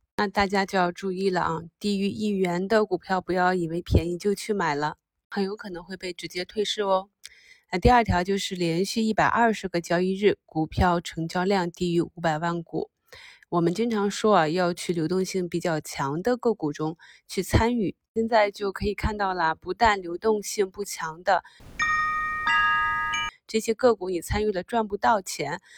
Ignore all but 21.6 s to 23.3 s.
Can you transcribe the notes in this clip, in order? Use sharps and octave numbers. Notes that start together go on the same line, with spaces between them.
D#6 A#6 D7
A#5 D#6 G#6 B6 F7
D7 F#7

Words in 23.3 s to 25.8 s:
这些个股你参与了赚不到钱，